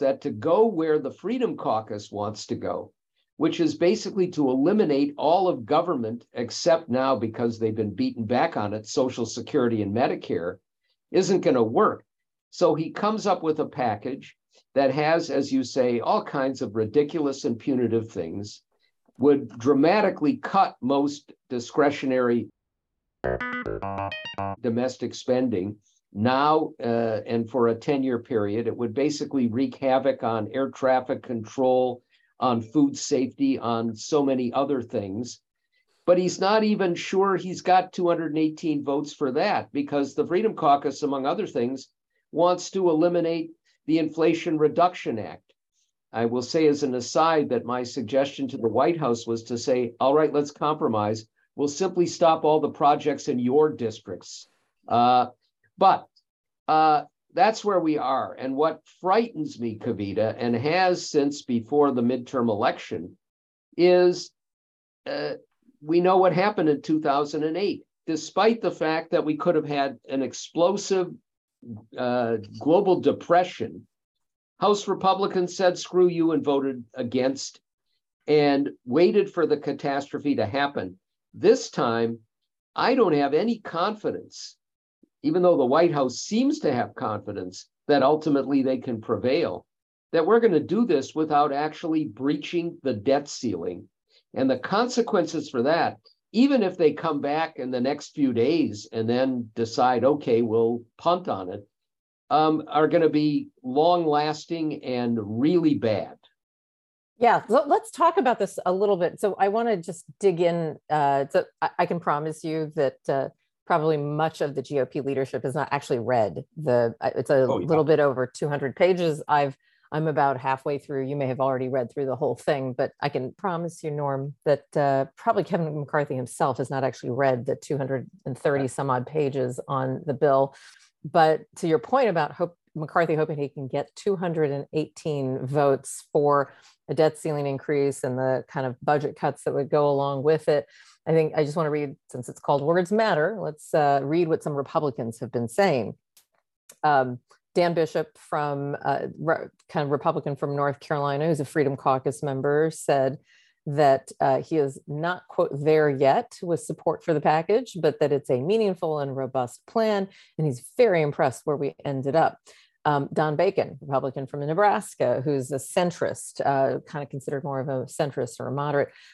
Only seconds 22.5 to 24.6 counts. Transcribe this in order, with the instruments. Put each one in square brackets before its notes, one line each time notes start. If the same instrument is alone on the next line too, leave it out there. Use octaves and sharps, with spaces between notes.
[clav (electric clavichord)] B1
B3
B3
G#1
G2
G2
D#5
A#5
G2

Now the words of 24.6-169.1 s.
domestic spending now uh, and for a 10 year period. It would basically wreak havoc on air traffic control, on food safety, on so many other things. But he's not even sure he's got 218 votes for that because the Freedom Caucus, among other things, wants to eliminate the Inflation Reduction Act. I will say as an aside that my suggestion to the White House was to say, all right, let's compromise. We'll simply stop all the projects in your districts. Uh, but uh, that's where we are. And what frightens me, Kavita, and has since before the midterm election, is uh, we know what happened in 2008. Despite the fact that we could have had an explosive uh, global depression House Republicans said screw you and voted against and waited for the catastrophe to happen. This time, I don't have any confidence, even though the White House seems to have confidence that ultimately they can prevail, that we're going to do this without actually breaching the debt ceiling. And the consequences for that, even if they come back in the next few days and then decide, okay, we'll punt on it, um, are going to be long lasting and really bad. Yeah, let's talk about this a little bit. So I want to just dig in. Uh, so I can promise you that uh, probably much of the GOP leadership has not actually read the. It's a oh, yeah. little bit over 200 pages. I've I'm about halfway through. You may have already read through the whole thing, but I can promise you, Norm, that uh, probably Kevin McCarthy himself has not actually read the 230 some odd pages on the bill. But to your point about hope, McCarthy hoping he can get 218 votes for a debt ceiling increase and the kind of budget cuts that would go along with it. I think I just want to read, since it's called Words Matter, let's uh, read what some Republicans have been saying. Um, Dan Bishop from uh, re- kind of Republican from North Carolina, who's a Freedom Caucus member, said that uh, he is not, quote, there yet with support for the package, but that it's a meaningful and robust plan. And he's very impressed where we ended up. Um, Don Bacon, Republican from Nebraska, who's a centrist, uh, kind of considered more of a centrist or a moderate.